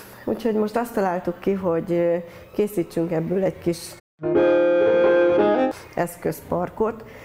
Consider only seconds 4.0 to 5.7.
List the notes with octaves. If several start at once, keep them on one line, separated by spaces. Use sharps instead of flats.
D#3 F4
F3 D#4 G#4
G#4
F4 A#4
G#4 C5
F4
G#3 D#4 G#4
C4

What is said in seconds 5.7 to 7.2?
eszközparkot,